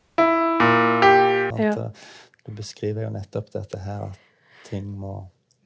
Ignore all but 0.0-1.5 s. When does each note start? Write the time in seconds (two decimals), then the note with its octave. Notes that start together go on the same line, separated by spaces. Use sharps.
0.18 E4
0.60 A#2
1.02 G4